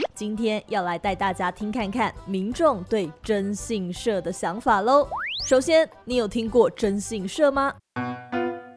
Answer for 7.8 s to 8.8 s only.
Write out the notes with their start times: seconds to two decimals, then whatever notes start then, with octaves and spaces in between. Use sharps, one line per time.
7.96 B2
8.32 B3 F4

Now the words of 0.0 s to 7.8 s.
今天要来带大家听看看民众对征信社的想法喽。首先，你有听过征信社吗？